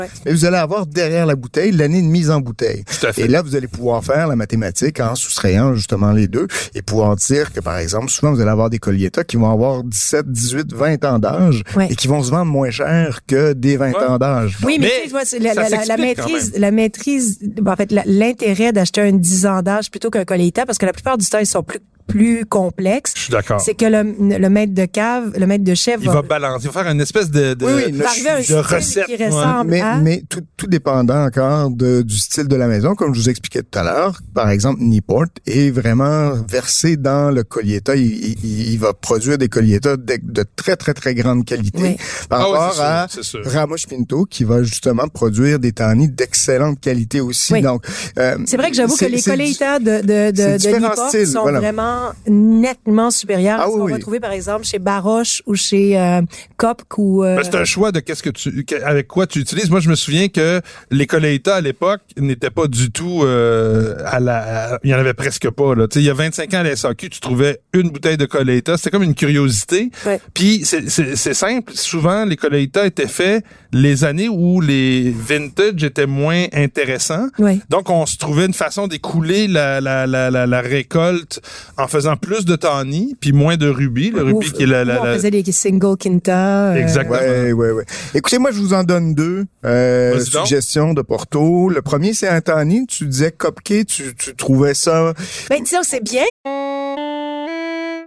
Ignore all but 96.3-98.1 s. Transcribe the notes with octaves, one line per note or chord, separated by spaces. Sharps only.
C#4
D4
E4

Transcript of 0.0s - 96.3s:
ouais. Mais vous allez avoir derrière la bouteille l'année de mise en bouteille. Tout à fait. Et là, vous allez pouvoir faire la mathématique en soustrayant justement les deux et pouvoir dire que, par exemple, souvent, vous allez avoir des colliettas qui vont avoir 17, 18, 20 ans d'âge Ouais. et qui vont se vendre moins cher que des 20 Ouais. ans d'âge. Oui, mais, Mais tu sais, je vois, la, maîtrise, la maîtrise, bon, en fait, l'intérêt d'acheter un 10 ans d'âge plutôt qu'un colleita, parce que la plupart du temps, ils sont plus plus complexes. Je suis d'accord. C'est que le, le maître de cave, le maître de chef Il va balancer, il va faire une espèce de, de, Oui, oui, de style recette. qui ouais. ressemble Mais, à... mais tout, tout dépendant encore de, du style de la maison, comme je vous expliquais tout à l'heure. Par exemple, Newport est vraiment versé dans le collietta. Il, il- il va produire des colliettas de, de très, très, très grande qualité Oui. par Ah rapport c'est à. Ramos Pinto, qui va justement produire des tannis d'excellente qualité aussi. Oui. Donc, euh, C'est vrai que j'avoue que les colleitas de, de, de, de différents Newport styles, sont voilà. vraiment nettement supérieurs Ah à ce oui, qu'on oui. va trouver, par exemple, chez Baroche ou chez euh, Copc ou... euh, Ben, c'est un choix de qu'est-ce que tu, avec quoi tu utilises. Moi, je me souviens que les Colleita à l'époque n'étaient pas du tout euh, à la, il y en avait presque pas là. Tu sais, il y a 25 ans à la SAQ, tu trouvais une bouteille de Colleita, c'était comme une curiosité. Ouais. Puis c'est- simple, souvent les Colleita étaient faits les années où les vintage étaient moins intéressants. Ouais. Donc, on se trouvait une façon d'écouler la, la, la, la, la récolte en faisant plus de tawny puis moins de rubis. Le Ou- rubis qui est la, la, on faisait des single quinta. euh, Exactement. Ouais, ouais, ouais. Écoutez, moi, je vous en donne deux euh, suggestions de Porto. Le premier, c'est un Tani. Tu disais cupcake, tu, tu trouvais ça... Ben, disons, c'est bien.